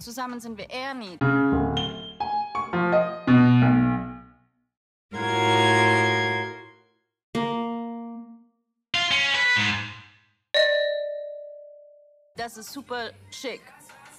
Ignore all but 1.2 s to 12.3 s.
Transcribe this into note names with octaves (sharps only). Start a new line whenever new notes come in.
C#3
D1
G7
G#5
C#6
F3
D#5
B2
B1
A2 F4 F#4 A#4 C6 G#6
A#3
F4
C#4
B4
G#2
D5 D#5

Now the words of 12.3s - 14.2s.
Das ist super schick.